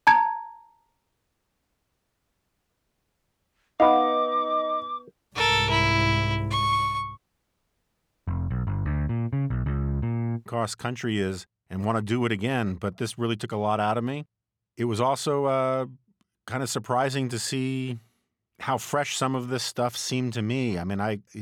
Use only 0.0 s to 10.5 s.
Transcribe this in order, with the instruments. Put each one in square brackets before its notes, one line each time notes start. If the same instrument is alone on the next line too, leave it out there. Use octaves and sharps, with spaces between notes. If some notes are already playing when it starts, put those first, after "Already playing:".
[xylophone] A5 A#5 G#6
[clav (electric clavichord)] B3 F5 [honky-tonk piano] D#4 [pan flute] D6
[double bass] C2 G#2 [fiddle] A4 A#4
[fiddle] E4
C#6
[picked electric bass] F1
B1
G1
D2
A#2
C#3
B1
C#2
A#2